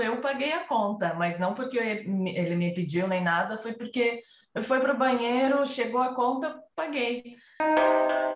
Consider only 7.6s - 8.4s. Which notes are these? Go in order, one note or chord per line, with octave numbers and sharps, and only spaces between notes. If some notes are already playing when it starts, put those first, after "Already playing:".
Already playing: D#4
C3
C3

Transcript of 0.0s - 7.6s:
eu paguei a conta, mas não porque eu- ele me pediu nem nada, foi porque eu fui para o banheiro, chegou a conta, paguei.